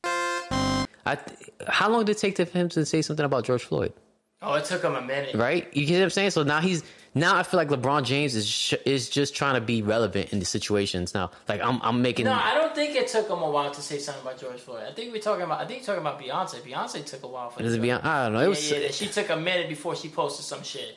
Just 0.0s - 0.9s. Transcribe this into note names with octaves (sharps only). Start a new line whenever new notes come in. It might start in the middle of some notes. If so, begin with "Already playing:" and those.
F4 C5
G1 C4 C6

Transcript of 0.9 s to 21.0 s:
I how long did it take to, for him to say something about George Floyd? Oh, it took him a minute. Right? You get what I'm saying? So now he's now I feel like LeBron James is sh- is just trying to be relevant in the situations now. Like I'm I'm making No, I don't think it took him a while to say something about George Floyd. I think we're talking about. I think you're talking about Beyonce. Beyonce took a while for this. it be? I don't know. It was yeah, yeah, she took a minute before she posted some shit.